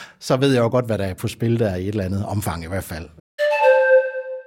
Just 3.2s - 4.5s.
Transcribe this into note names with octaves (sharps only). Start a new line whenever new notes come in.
D5
A5
C5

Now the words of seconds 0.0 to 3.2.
Så ved jeg jo godt, hvad der er på spil der i et eller andet omfang i hvert fald.